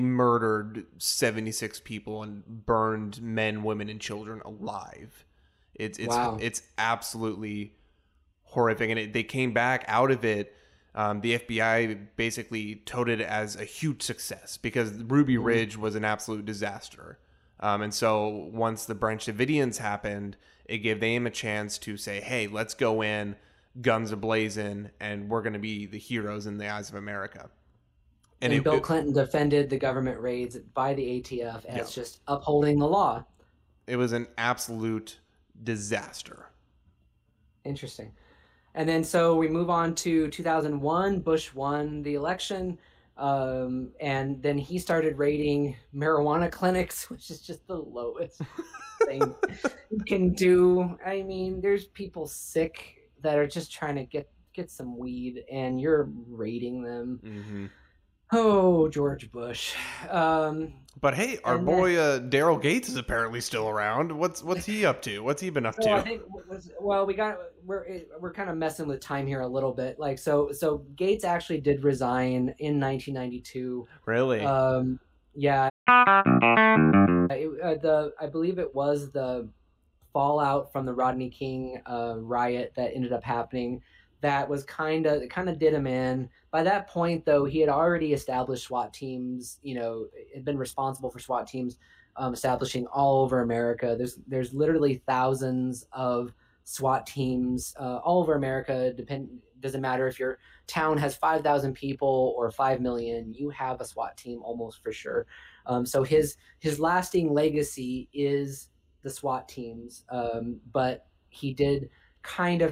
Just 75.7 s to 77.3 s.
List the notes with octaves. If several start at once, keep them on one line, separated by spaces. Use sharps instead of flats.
B3
G3
B1
A#2
A3
D#2
G2
F2